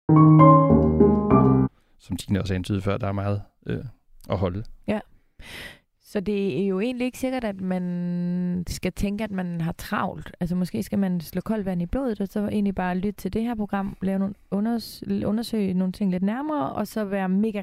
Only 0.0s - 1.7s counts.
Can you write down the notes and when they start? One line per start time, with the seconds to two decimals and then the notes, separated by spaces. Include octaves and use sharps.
0.09 D#3
0.16 C#6
0.39 C#4 C6
0.70 D#2
1.00 G#3
1.30 C2 D6